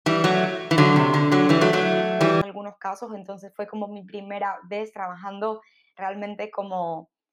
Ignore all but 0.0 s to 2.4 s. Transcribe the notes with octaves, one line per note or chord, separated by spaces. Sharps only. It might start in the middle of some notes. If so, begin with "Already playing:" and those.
E3 G3
F#3 A3
E3
D3 F#3
C3
D3
D3 F#3
E3 G3
F#3 A3
F#3 A3
E3 G3